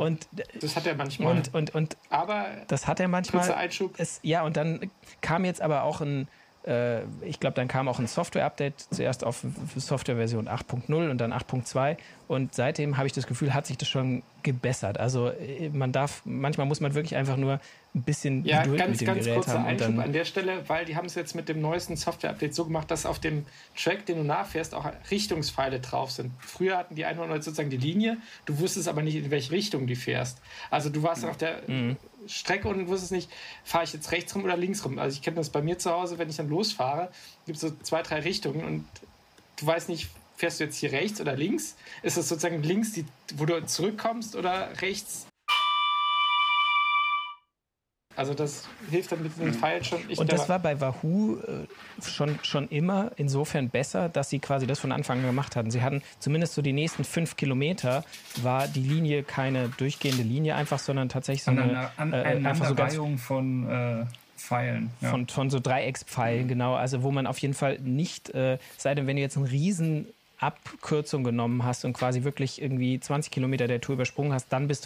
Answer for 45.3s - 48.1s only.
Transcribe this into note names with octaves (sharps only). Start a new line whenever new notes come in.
B5 D6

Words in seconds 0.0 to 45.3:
Und, das hat er manchmal. Und, und, und aber das hat er manchmal. Einschub. Es, ja, und dann kam jetzt aber auch ein, äh, ich glaube, dann kam auch ein Software-Update, zuerst auf Software-Version 8.0 und dann 8.2. Und seitdem habe ich das Gefühl, hat sich das schon gebessert. Also äh, man darf, manchmal muss man wirklich einfach nur ein bisschen ja, Geduld ganz, mit dem ganz Gerät kurzer haben. Einschub an der Stelle, weil die haben es jetzt mit dem neuesten Software-Update so gemacht, dass auf dem Track, den du nachfährst, auch Richtungspfeile drauf sind. Früher hatten die 100 sozusagen die Linie, du wusstest aber nicht, in welche Richtung du fährst. Also du warst mhm. auf der mhm. Strecke und wusstest nicht, fahre ich jetzt rechts rum oder links rum. Also ich kenne das bei mir zu Hause, wenn ich dann losfahre, gibt es so zwei, drei Richtungen und du weißt nicht, fährst du jetzt hier rechts oder links? Ist es sozusagen links, die, wo du zurückkommst oder rechts?